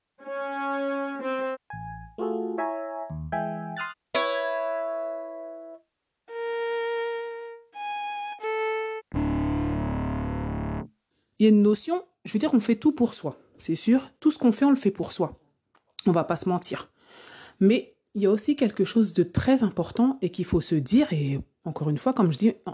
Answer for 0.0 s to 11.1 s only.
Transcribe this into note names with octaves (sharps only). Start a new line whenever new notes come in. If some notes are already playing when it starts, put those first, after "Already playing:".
C#4
C4
A1 G#5
A3 F4 F#4 G#4 A4
E4 C#5 E5 G#5 A#5
D#2
E3 G#3 E5 G5 G#5
C6 D#6 F6 F#6 A6
E4 B4 C#5
A#4
G#5
A4
D1 D4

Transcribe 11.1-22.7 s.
il y a une notion, je veux dire, on fait tout pour soi c'est sûr. Tout ce qu'on fait, on le fait pour soi. On va pas se mentir. Mais il y a aussi quelque chose de très important et qu'il faut se dire, et encore une fois, comme je dis,